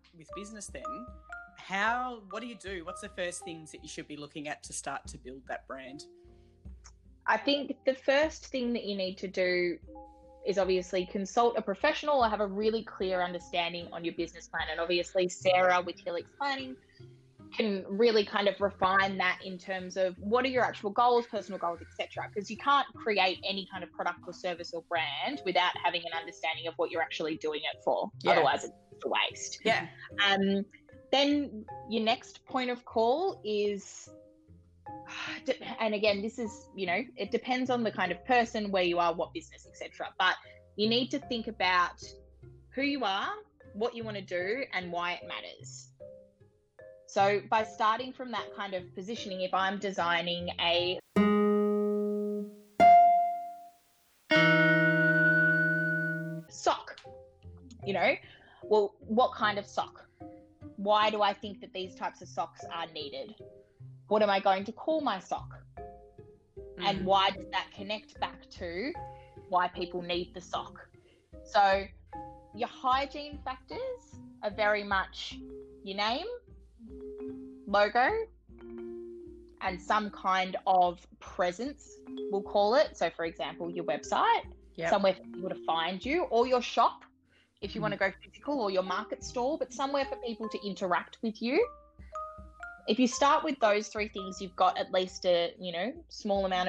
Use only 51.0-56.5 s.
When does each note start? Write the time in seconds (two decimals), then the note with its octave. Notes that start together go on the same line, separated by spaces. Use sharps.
51.16 G#3
52.80 F5
54.31 E3 D#4 F#6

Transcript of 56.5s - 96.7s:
sock, you know, well, what kind of sock? Why do I think that these types of socks are needed? What am I going to call my sock? And mm. why does that connect back to why people need the sock? So your hygiene factors are very much your name logo and some kind of presence we'll call it. So for example your website. Yep. somewhere for people to find you or your shop if you mm. want to go physical or your market stall but somewhere for people to interact with you if you start with those three things you've got at least a you know small amount